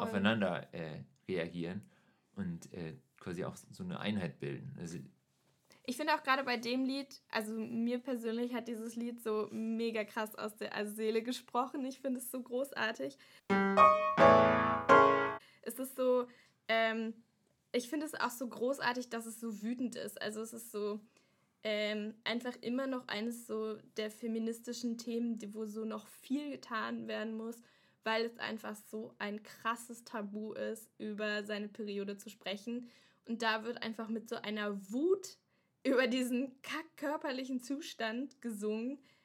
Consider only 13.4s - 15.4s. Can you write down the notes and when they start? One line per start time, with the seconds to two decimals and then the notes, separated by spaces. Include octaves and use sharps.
13.50 G3
13.77 D#5 C#6 D#6
14.18 E2 A2 E3 C#5 D5
14.89 A1 C#3 A#4 C#5 C6 F6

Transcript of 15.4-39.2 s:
Es ist so, ähm, ich finde es auch so großartig, dass es so wütend ist. Also es ist so ähm, einfach immer noch eines so der feministischen Themen, wo so noch viel getan werden muss, weil es einfach so ein krasses Tabu ist, über seine Periode zu sprechen. Und da wird einfach mit so einer Wut über diesen körperlichen Zustand gesungen.